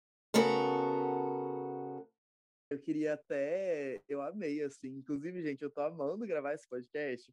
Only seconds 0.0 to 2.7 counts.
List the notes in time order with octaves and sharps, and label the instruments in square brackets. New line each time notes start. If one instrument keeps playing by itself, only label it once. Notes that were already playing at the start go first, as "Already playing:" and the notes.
[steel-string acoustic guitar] C#3 B3 F#4 A4 A#4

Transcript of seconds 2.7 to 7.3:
eu queria até. Eu amei, assim. Inclusive, gente, eu tô amando gravar esse podcast,